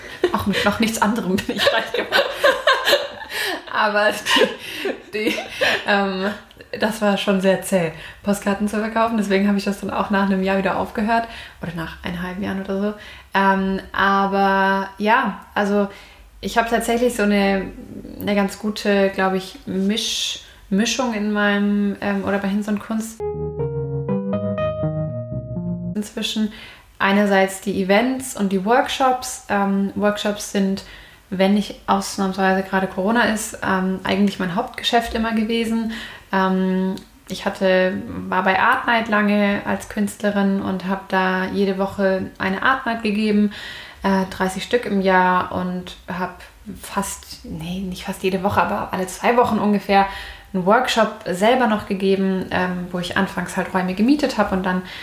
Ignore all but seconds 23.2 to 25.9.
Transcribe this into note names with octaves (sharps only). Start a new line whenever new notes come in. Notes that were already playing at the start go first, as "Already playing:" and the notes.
Already playing: D#2 G#4
D#2
C#3 A#4
C#3
G3 B4
G#2 D#5
D#2 D#5
D#3
A#2
C2
F3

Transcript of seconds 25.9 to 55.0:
inzwischen. Einerseits die Events und die Workshops. Ähm, Workshops sind wenn nicht ausnahmsweise gerade Corona ist, ähm, eigentlich mein Hauptgeschäft immer gewesen. Ähm, ich hatte, war bei Art Night lange als Künstlerin und habe da jede Woche eine Art Night gegeben, äh, 30 Stück im Jahr und habe fast, nee, nicht fast jede Woche, aber alle zwei Wochen ungefähr einen Workshop selber noch gegeben, ähm, wo ich anfangs halt Räume gemietet habe und dann